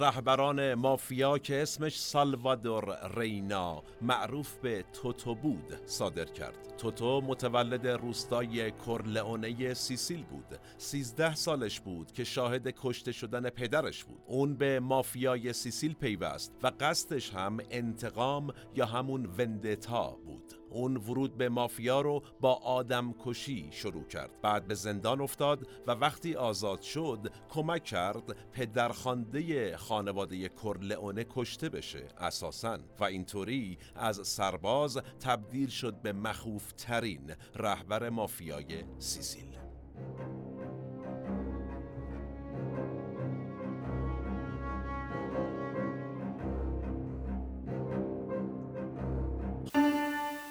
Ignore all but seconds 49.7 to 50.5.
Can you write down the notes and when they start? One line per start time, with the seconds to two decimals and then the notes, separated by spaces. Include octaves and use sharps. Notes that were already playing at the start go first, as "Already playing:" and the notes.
49.74 D4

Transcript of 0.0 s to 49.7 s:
رهبران مافیا که اسمش سالوادور رینا معروف به توتو بود صادر کرد. توتو متولد روستای کورلئونه سیسیل بود. سیزده سالش بود که شاهد کشته شدن پدرش بود. اون به مافیای سیسیل پیوست و قصدش هم انتقام یا همون وندتا بود. اون ورود به مافیا رو با آدم کشی شروع کرد. بعد به زندان افتاد و وقتی آزاد شد کمک کرد پدرخوانده خانواده کرلئونه کشته بشه اساسا. و اینطوری از سرباز تبدیل شد به مخوفترین رهبر مافیای سیسیل